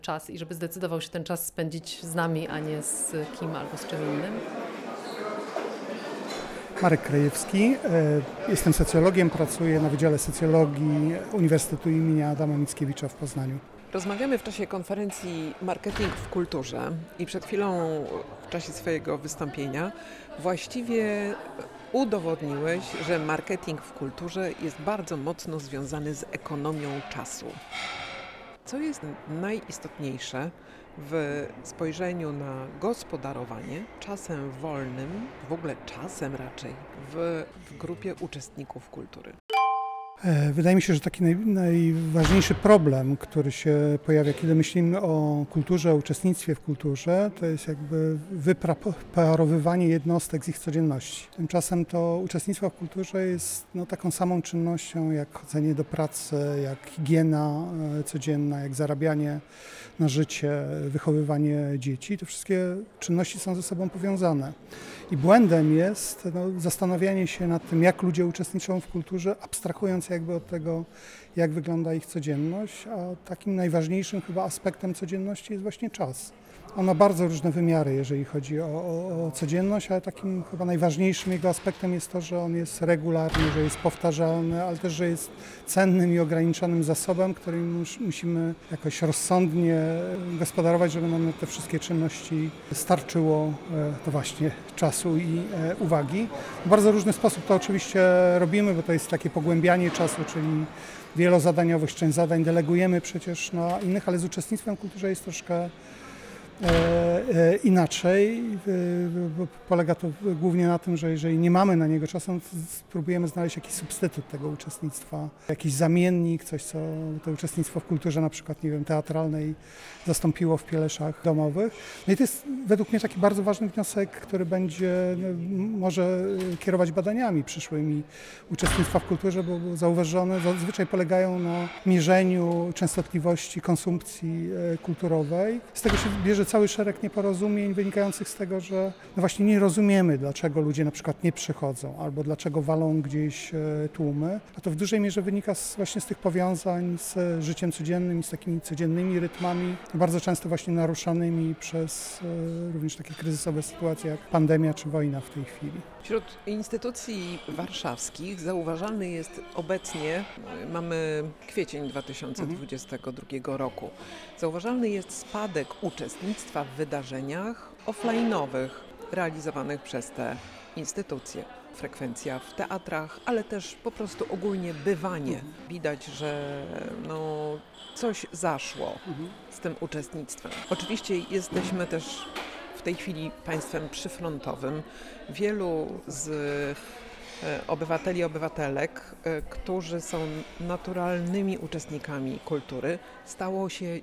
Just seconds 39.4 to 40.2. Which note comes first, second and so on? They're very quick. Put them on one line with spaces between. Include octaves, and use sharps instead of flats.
A4 G5 C6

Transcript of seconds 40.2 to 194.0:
E, wydaje mi się, że taki naj, najważniejszy problem, który się pojawia, kiedy myślimy o kulturze, o uczestnictwie w kulturze, to jest jakby wyparowywanie jednostek z ich codzienności. Tymczasem to uczestnictwo w kulturze jest no, taką samą czynnością jak chodzenie do pracy, jak higiena e, codzienna, jak zarabianie na życie, wychowywanie dzieci. Te wszystkie czynności są ze sobą powiązane. I błędem jest no, zastanawianie się nad tym, jak ludzie uczestniczą w kulturze, abstrahując jakby od tego, jak wygląda ich codzienność, a takim najważniejszym chyba aspektem codzienności jest właśnie czas. On ma bardzo różne wymiary, jeżeli chodzi o, o, o, codzienność, ale takim chyba najważniejszym jego aspektem jest to, że on jest regularny, że jest powtarzalny, ale też, że jest cennym i ograniczonym zasobem, którym musimy jakoś rozsądnie gospodarować, żeby nam na te wszystkie czynności starczyło e, to właśnie czasu i e, uwagi. W bardzo różny sposób to oczywiście robimy, bo to jest takie pogłębianie czasu, czyli wielozadaniowość, część zadań delegujemy przecież na innych, ale z uczestnictwem w kulturze jest troszkę inaczej. E, bo Polega to głównie na tym, że jeżeli nie mamy na niego czasu, no spróbujemy znaleźć jakiś substytut tego uczestnictwa, jakiś zamiennik, coś, co to uczestnictwo w kulturze na przykład, nie wiem, teatralnej zastąpiło w pieleszach domowych. No i to jest według mnie taki bardzo ważny wniosek, który będzie, no, może kierować badaniami przyszłymi uczestnictwa w kulturze, bo bo zauważone zazwyczaj polegają na mierzeniu częstotliwości konsumpcji e, kulturowej. Z tego się bierze cały szereg nieporozumień wynikających z tego, że no właśnie nie rozumiemy, dlaczego ludzie na przykład nie przychodzą, albo dlaczego walą gdzieś e, tłumy. A to w dużej mierze wynika z, właśnie z tych powiązań z e, życiem codziennym i z takimi codziennymi rytmami, bardzo często właśnie naruszanymi przez e, również takie kryzysowe sytuacje jak pandemia czy wojna w tej chwili. Wśród instytucji warszawskich zauważalny jest obecnie, mamy kwiecień 2022 roku, zauważalny jest spadek uczestnictwa w wydarzeniach offline'owych realizowanych przez te instytucje. Frekwencja w teatrach, ale też po prostu ogólnie bywanie. Widać, że no, coś zaszło z tym uczestnictwem. Oczywiście jesteśmy też w tej chwili państwem przyfrontowym. Wielu z e, obywateli, obywatelek, e, którzy są naturalnymi uczestnikami kultury, stało się